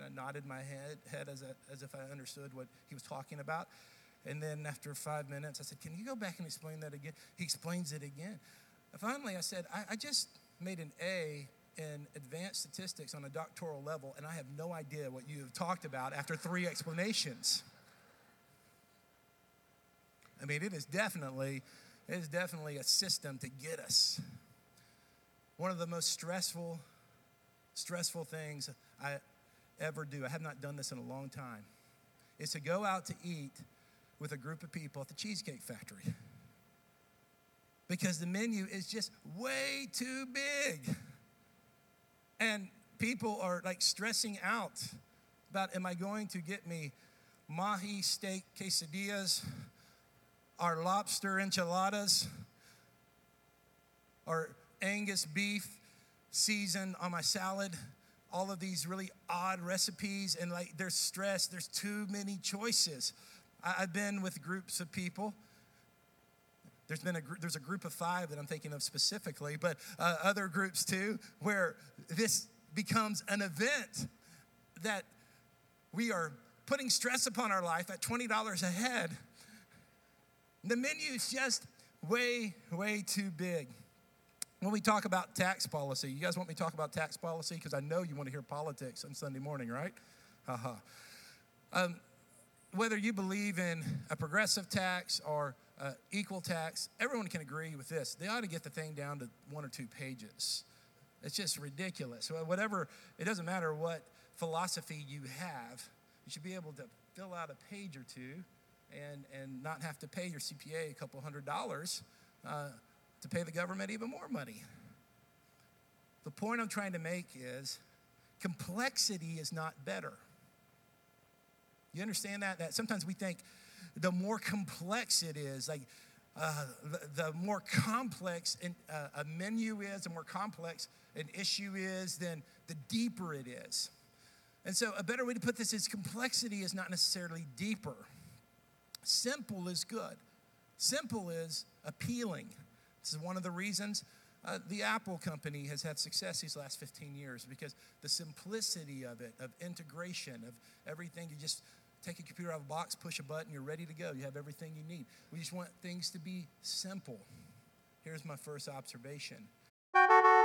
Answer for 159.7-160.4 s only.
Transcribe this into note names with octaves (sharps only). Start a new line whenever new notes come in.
F#4 G5
F#4 A4
F#4 A4